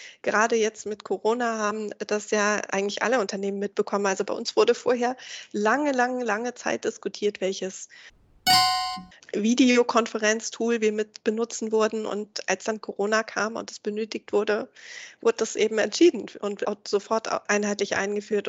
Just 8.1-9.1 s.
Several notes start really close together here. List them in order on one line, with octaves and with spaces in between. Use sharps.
F#5 A#5 C6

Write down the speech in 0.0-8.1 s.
gerade jetzt mit Corona haben das ja eigentlich alle Unternehmen mitbekommen. Also bei uns wurde vorher lange, lange, lange Zeit diskutiert, welches